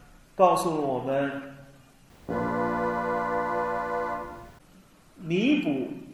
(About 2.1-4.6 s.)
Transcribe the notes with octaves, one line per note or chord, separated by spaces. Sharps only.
A#1 D4 F4 B4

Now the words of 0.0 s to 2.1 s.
告诉了我们